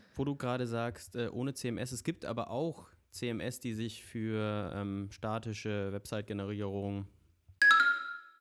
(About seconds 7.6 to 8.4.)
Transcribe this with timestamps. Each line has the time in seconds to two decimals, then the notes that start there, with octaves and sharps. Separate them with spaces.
7.62 G#6
7.71 E6
7.80 F6